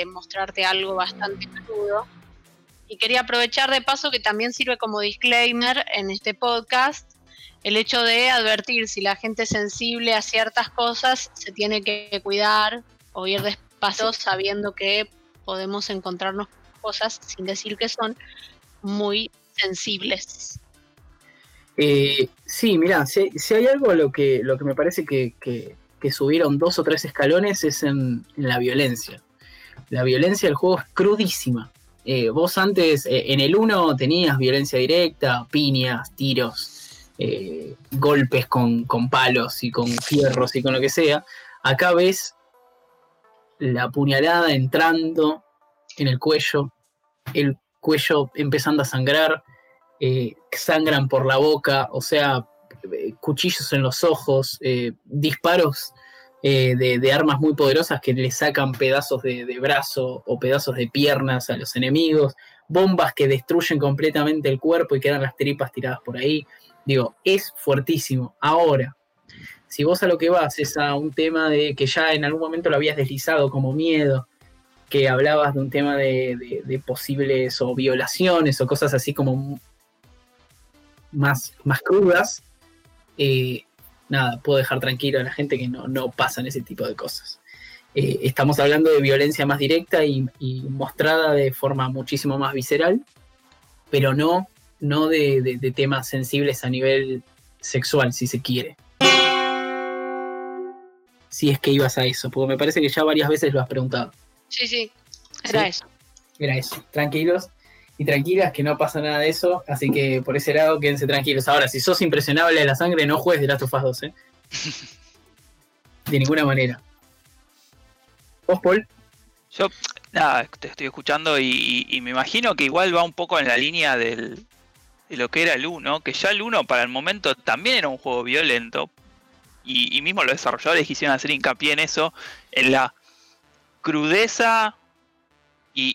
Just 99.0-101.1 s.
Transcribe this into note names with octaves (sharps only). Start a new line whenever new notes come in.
C4 F#4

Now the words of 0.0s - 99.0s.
mostrarte algo bastante crudo. Y quería aprovechar de paso que también sirve como disclaimer en este podcast el hecho de advertir si la gente es sensible a ciertas cosas se tiene que cuidar o ir despacio sabiendo que podemos encontrarnos cosas sin decir que son muy sensibles. Eh, sí, mirá, si, si hay algo lo que, lo que me parece que, que- que subieron dos o tres escalones es en, en la violencia. La violencia del juego es crudísima. Eh, vos antes, eh, en el 1 tenías violencia directa, piñas, tiros, eh, golpes con, con palos y con fierros y con lo que sea. Acá ves la puñalada entrando en el cuello, el cuello empezando a sangrar, sangran por la boca, o sea, cuchillos en los ojos, disparos eh, de, armas muy poderosas que le sacan pedazos de, brazo o pedazos de piernas a los enemigos, bombas que destruyen completamente el cuerpo y quedan las tripas tiradas por ahí. Digo, es fuertísimo. Ahora, si vos a lo que vas es a un tema de que ya en algún momento lo habías deslizado como miedo, que hablabas de un tema de, posibles violaciones o cosas así como más, más crudas, eh, nada, puedo dejar tranquilo a la gente que no, no pasan ese tipo de cosas. Eh, estamos hablando de violencia más directa y, y mostrada de forma muchísimo más visceral, pero no, no de, de- de temas sensibles a nivel sexual, si se quiere.